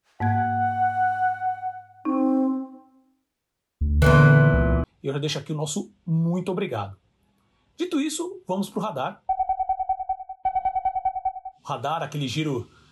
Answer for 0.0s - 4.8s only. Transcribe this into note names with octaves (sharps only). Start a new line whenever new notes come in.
G#2 A#3 F#5 G#6
C4 D#4
D2
E2 A#2 D3 E3
C#2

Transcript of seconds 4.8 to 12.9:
Eu já deixo aqui o nosso muito obrigado. Dito isso, vamos para o radar. Radar, aquele giro